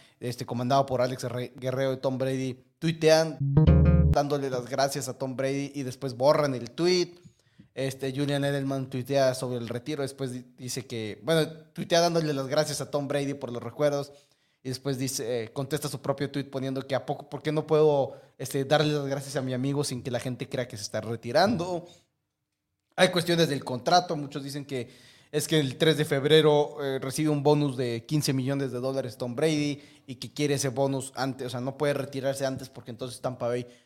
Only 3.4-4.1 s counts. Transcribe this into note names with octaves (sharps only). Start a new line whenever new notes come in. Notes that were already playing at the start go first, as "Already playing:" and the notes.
Already playing: C#3
D#3
D#2 C#3 F3
F3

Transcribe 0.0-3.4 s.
este, comandado por Alex Guerrero y Tom Brady, tuitean